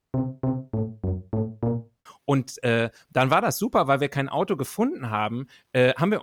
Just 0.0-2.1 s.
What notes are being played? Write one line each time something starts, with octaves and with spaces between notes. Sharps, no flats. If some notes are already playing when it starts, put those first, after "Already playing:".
C3
C3
A2
F#2
A2
A#2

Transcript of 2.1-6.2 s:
Und äh, dann war das super, weil wir kein Auto gefunden haben, äh, haben wir